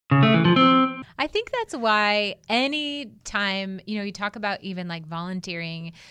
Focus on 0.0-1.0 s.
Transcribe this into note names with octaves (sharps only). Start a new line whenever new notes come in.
C#3
A3
E3
F3
C4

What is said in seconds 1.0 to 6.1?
I think that's why any time, you know, you talk about even like volunteering,